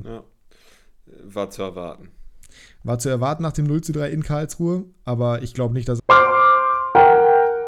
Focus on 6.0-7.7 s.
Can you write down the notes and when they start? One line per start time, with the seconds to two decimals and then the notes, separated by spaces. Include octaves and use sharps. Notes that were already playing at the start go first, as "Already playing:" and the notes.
6.09 C5 C6 D6 F6
6.95 A#4 F#5 G5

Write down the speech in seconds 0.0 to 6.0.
Ja. War zu erwarten. War zu erwarten nach dem 0 zu 3 in Karlsruhe, aber ich glaube nicht, dass